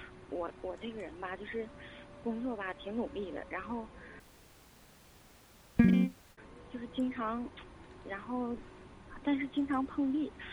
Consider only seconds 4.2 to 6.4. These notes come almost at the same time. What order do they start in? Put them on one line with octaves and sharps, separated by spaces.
A#3 F#3 C#4 C4